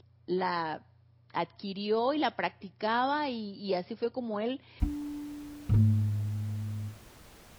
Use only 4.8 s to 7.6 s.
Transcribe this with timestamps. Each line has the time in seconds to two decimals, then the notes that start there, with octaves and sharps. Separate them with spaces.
4.82 D4
5.69 G#2 A3